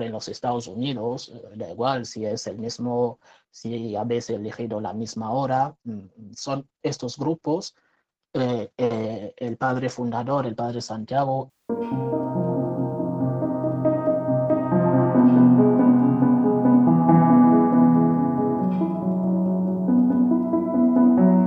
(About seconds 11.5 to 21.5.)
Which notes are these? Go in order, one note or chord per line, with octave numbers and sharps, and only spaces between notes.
A#3
C3
D#4
F3
C3
C3
D#4
C3
D#4
D#4
D#4
D#4
C3
D#4
F3
C3
B3
B3
G#3
B3
C#3
B3
G#3
B3
E3
E3
B3
G#3
B3
G#3
C#3
G#3
F#3
E4
F#3
F#3
F#3
F#3
B3
B3
E4
E4
B3
B3
F#3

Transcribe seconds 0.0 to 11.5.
en los Estados Unidos, da igual si es el mismo, si habéis elegido la misma hora. Mm, son estos grupos eh, eh, el padre fundador, el padre Santiago,